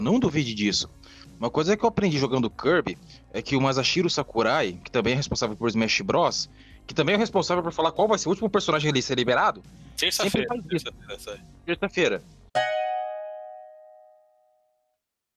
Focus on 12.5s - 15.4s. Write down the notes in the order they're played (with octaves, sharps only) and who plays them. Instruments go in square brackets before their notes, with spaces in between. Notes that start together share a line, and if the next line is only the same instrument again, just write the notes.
[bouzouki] D#5 F#5 G#5